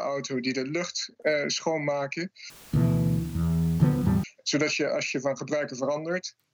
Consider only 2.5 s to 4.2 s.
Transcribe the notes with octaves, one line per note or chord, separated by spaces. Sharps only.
D2 B2 E3
E2
D1 D3 F3 B3
E2 A2 G3